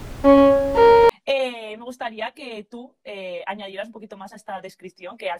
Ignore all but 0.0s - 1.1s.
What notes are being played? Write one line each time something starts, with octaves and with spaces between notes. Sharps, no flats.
C#4
A#4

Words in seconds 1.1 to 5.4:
Eh, me gustaría que tú eh, añadieras un poquito más a esta descripción, que al